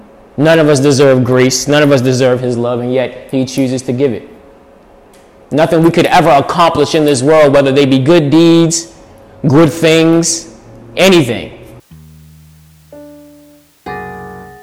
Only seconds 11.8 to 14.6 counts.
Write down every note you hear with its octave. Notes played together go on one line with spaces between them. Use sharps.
D#2
D4
F#1 C2 G#4 F#5 D6 A6 A#6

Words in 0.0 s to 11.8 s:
None of us deserve grace. None of us deserve his love, and yet he chooses to give it. Nothing we could ever accomplish in this world, whether they be good deeds, good things, anything,